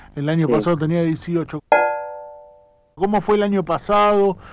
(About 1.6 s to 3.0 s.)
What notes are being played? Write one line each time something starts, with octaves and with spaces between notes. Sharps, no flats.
B4 D5 F#5 A5 A#5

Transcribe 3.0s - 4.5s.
¿Cómo fue el año pasado?